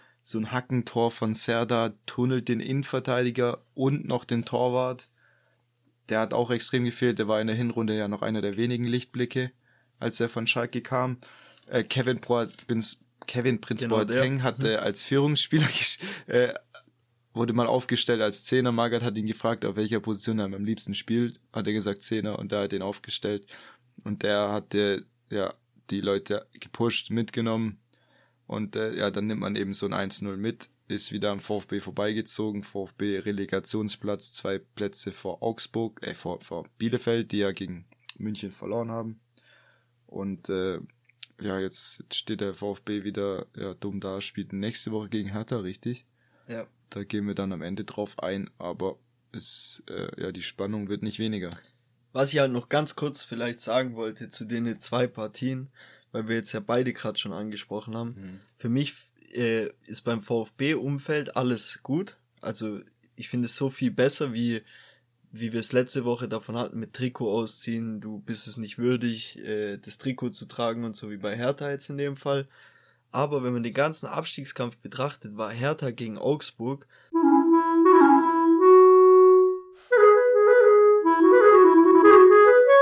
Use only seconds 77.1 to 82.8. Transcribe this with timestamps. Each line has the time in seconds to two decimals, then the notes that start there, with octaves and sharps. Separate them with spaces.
77.14 E4
77.23 C#4
77.32 E4
77.50 E4
77.85 F#4
77.93 E4
78.01 C#4
78.10 E4
78.21 E4
78.56 F#4
79.92 B4
79.98 G#4
80.15 B4
80.34 G#4
80.47 B4
80.61 G#4
81.04 E4
81.22 F#4
81.32 B4
81.41 G#4
81.53 F#4
81.64 E4
81.76 E4
81.85 F#4
81.93 E4
82.04 G#4
82.11 F#4
82.30 G#4
82.46 B4
82.64 C#5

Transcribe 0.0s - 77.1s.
So ein Hackentor von Serda tunnelt den Innenverteidiger und noch den Torwart. Der hat auch extrem gefehlt, der war in der Hinrunde ja noch einer der wenigen Lichtblicke, als er von Schalke kam. Äh, Kevin, Pro, Kevin Prinz genau, Boateng hatte mhm. als Führungsspieler äh, wurde mal aufgestellt als Zehner. Margaret hat ihn gefragt, auf welcher Position er am liebsten spielt. Hat er gesagt Zehner und da hat ihn aufgestellt. Und der hat der, ja, die Leute gepusht, mitgenommen. Und äh, ja, dann nimmt man eben so ein 1-0 mit, ist wieder am VfB vorbeigezogen. VfB Relegationsplatz, zwei Plätze vor Augsburg, äh, vor, vor Bielefeld, die ja gegen München verloren haben. Und äh, ja, jetzt steht der VfB wieder ja, dumm da, spielt nächste Woche gegen Hertha, richtig? Ja. Da gehen wir dann am Ende drauf ein, aber es, äh, ja, die Spannung wird nicht weniger. Was ich halt noch ganz kurz vielleicht sagen wollte zu den zwei Partien, weil wir jetzt ja beide gerade schon angesprochen haben. Mhm. Für mich äh, ist beim VfB-Umfeld alles gut. Also ich finde es so viel besser, wie wie wir es letzte Woche davon hatten, mit Trikot ausziehen, du bist es nicht würdig, äh, das Trikot zu tragen und so wie bei Hertha jetzt in dem Fall. Aber wenn man den ganzen Abstiegskampf betrachtet, war Hertha gegen Augsburg